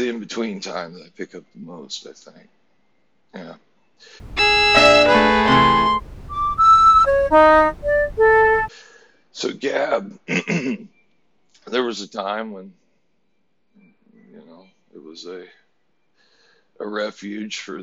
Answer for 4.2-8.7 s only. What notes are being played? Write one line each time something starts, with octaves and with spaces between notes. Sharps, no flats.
G#4 E6
A#2 D4 E5
A3 G#4 B4
C3 E3 C6
D6
E6
C#5
D#4
D5
A4